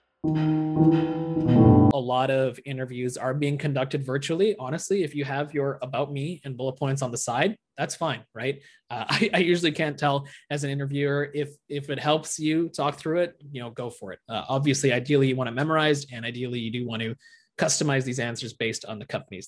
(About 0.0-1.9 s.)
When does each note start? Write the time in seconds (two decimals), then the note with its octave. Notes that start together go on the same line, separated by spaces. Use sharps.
0.24 D#3
0.76 D#3
0.79 E3
1.36 D#3
1.45 B2
1.55 A2
1.65 G2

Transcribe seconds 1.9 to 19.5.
a lot of interviews are being conducted virtually. Honestly if you have your about me and bullet points on the side that's fine right? Uh, I, I, usually can't tell as an interviewer if if it helps you talk through it you know go for it. Uh, obviously ideally you want to memorize and ideally you do want to customize these answers based on the companies